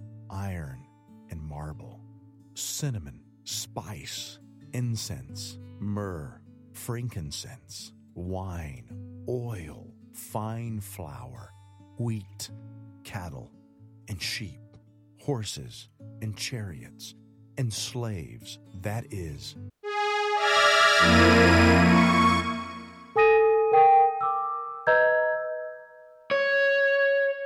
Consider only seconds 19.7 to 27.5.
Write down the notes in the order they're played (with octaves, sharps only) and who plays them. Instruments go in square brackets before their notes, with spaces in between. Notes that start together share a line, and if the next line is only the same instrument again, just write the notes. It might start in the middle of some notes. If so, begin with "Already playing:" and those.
[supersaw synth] G#4
D5 E5 F6 G#6 A#6
F2 A#3 E4 D#7
C#6
[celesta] A4 G#5 D#6 A#6 D#7
A#4 G5 D#6
D6 E6
B4 D#5 A#5 E6 G6 G#6
[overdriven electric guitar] C#5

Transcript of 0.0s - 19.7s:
iron, and marble, cinnamon, spice, incense, myrrh, frankincense, wine, oil, fine flour, wheat, cattle, and sheep, horses, and chariots, and slaves, that is,